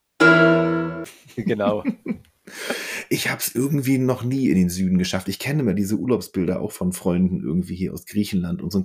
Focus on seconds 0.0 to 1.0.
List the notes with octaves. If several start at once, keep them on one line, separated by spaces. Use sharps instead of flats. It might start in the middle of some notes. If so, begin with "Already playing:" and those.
E2 E4 A#4 C#5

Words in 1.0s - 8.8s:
Genau. Ich habe es irgendwie noch nie in den Süden geschafft. Ich kenne immer diese Urlaubsbilder auch von Freunden irgendwie hier aus Griechenland und so ein